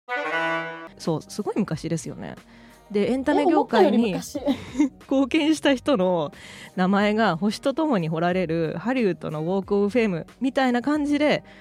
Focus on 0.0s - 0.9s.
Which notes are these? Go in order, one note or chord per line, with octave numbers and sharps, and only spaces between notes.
B3
D4
D#3
E3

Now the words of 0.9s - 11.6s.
そうすごい昔ですよね。でエンタメ業界に貢献した人の名前が星とともに彫られるハリウッドのウォーク・オブ・フェームみたいな感じで、